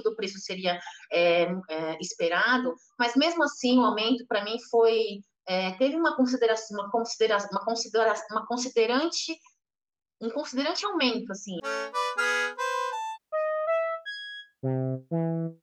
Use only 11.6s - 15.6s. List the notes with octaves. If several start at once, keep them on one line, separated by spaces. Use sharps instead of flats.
A3 C#4
B4 D5
B3 G#4 F6
B4 C5
A5
D#5
E5
G#6
C3
E3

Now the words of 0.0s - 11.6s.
do preço seria é, é, esperado, mas mesmo assim o aumento para mim foi é, teve uma consideração, uma consideração, uma uma considerante, um considerante aumento, assim.